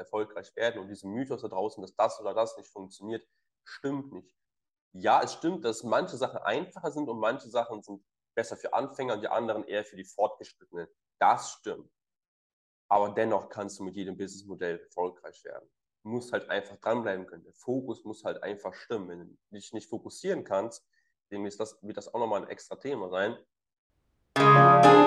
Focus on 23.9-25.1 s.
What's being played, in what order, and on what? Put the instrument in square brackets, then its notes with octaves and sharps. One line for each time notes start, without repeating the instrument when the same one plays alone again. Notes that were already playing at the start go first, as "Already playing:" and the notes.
[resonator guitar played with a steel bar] C#3 G#3
[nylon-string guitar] F3 F4 D5
[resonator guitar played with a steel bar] C4 D4 G#4